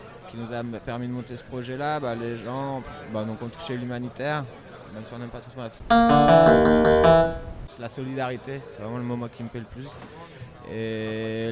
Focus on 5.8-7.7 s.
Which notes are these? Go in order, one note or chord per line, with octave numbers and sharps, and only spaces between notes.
A#3
D3
E3
D#2
D#2
D#2
E3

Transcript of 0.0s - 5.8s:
qui nous a permis de monter ce projet-là, bah, les gens bah, donc ont touché l'humanitaire, même si on n'aime pas trop la,